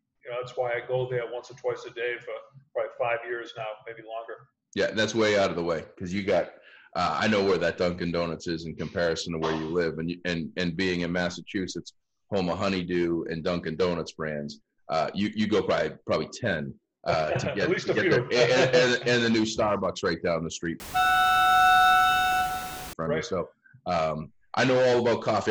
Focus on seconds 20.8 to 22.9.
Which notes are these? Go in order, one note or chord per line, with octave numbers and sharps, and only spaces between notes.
F#5 E6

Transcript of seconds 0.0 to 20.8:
you know that's why I go there once or twice a day for probably five years now, maybe longer. Yeah, that's way out of the way because you got uh, I know where that Dunkin' Donuts is in comparison to where you live, and and and being in Massachusetts, home of Honeydew and Dunkin' Donuts brands, uh, you you go probably probably ten uh, to get, to get there, and, and, and, the new Starbucks right down the street